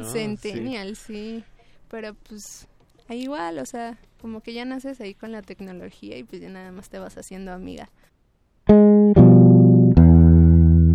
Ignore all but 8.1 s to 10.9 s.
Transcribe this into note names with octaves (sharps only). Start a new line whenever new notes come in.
G#3
B2 F3 G3
E2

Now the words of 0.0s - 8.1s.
Centennial, sí. Pero pues igual, o sea, como que ya naces ahí con la tecnología y pues ya nada más te vas haciendo amiga.